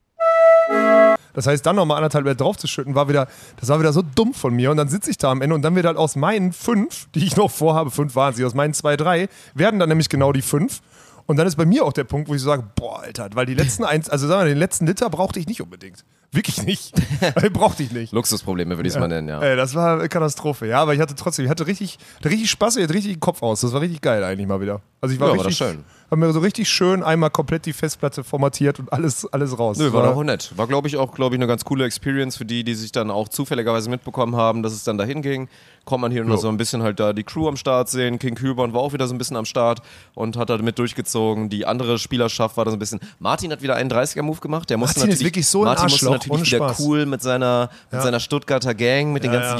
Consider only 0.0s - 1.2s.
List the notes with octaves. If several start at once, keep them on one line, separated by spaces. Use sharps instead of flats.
E5
A3 C#4 G#4 A#4 E5